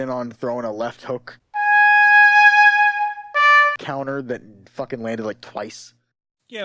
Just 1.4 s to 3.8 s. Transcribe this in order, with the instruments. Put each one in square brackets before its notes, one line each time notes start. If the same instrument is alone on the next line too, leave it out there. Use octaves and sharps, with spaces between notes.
[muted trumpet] G#5
D5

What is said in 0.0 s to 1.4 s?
in on throwing a left hook